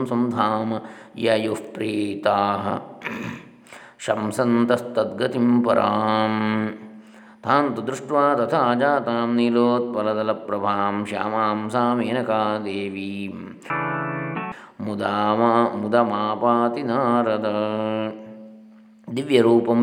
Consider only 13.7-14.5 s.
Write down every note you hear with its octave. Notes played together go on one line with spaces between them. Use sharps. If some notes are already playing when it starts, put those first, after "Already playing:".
Already playing: C#3 E3 A3 D4
F#3 A3